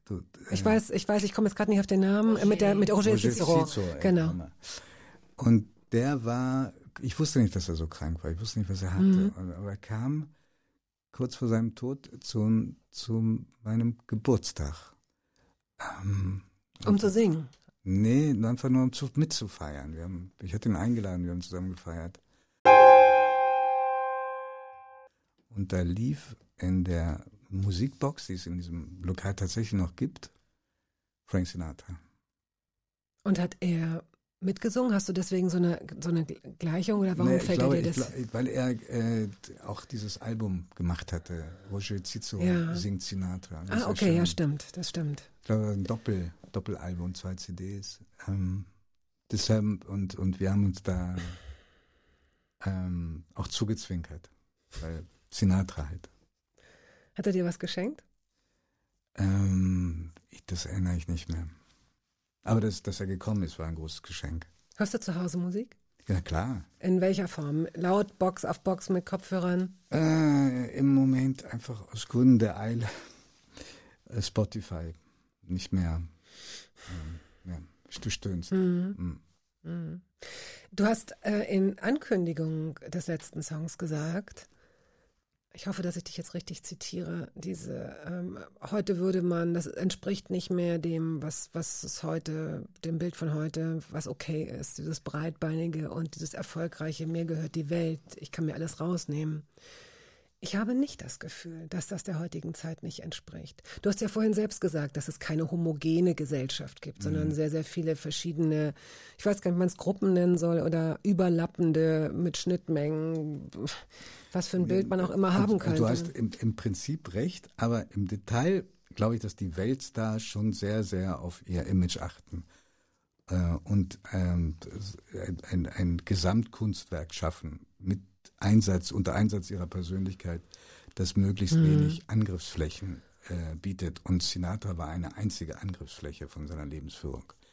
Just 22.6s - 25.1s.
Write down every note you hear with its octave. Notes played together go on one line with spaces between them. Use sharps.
C5 G5 G#5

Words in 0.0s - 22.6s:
Du, Ich äh, weiß, ich weiß, ich komme jetzt gerade nicht auf den Namen, äh, mit der, mit Roger, Roger Cicero. Cicero, genau. Und der war, ich wusste nicht, dass er so krank war, ich wusste nicht, was er hatte, Mhm. Aber er kam kurz vor seinem Tod zu, zu meinem Geburtstag. Ähm, Um zu singen. Nee, einfach nur um zu, mitzufeiern. Wir haben, ich hatte ihn eingeladen, wir haben zusammen gefeiert.